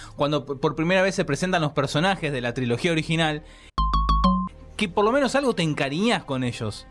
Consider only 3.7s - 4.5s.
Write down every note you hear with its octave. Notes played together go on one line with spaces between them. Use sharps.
G#1 C6
G#1 C#6
G#1 C#6
F#3 C6